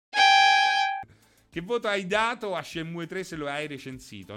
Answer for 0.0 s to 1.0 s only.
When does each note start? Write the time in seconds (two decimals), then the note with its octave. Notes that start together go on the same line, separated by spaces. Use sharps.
0.13 G5 G#5